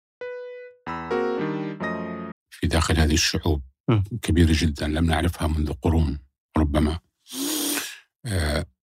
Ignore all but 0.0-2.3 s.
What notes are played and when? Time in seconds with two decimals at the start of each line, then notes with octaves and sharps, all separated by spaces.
0.21 B4
0.86 E2 B5 E6
1.11 A#3 C4 F#4 G#4 A#4
1.37 D#3 G3 D4
1.80 F#2 F3 A3 D#5 D#6 A#6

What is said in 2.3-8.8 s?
في داخل هذه الشعوب. كبيرة جدا لم نعرفها منذ قرون ربما. آه،